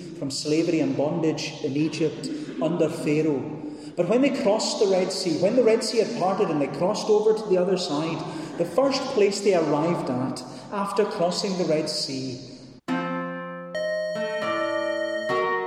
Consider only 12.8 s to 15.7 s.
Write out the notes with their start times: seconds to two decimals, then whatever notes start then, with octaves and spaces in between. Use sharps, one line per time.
12.88 F3 C4 F4
13.75 D#5
14.15 A3
14.42 A2 D5
15.29 F#3 F#4 A#4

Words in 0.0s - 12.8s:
from slavery and bondage in Egypt under Pharaoh. But when they crossed the Red Sea, when the Red Sea had parted and they crossed over to the other side, the first place they arrived at after crossing the Red Sea